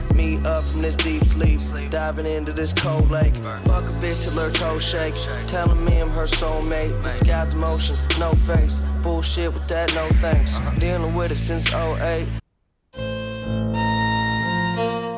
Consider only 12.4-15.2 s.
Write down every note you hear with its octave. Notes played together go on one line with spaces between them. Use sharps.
A1 C5
A1
A#5
F3
A#3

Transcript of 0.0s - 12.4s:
me up from this deep sleep. Diving into this cold lake. Fuck a bitch till her toes shake. Telling me I'm her soulmate. The sky's motion, no face. Bullshit with that, no thanks. Uh-huh. Dealing with it since 08.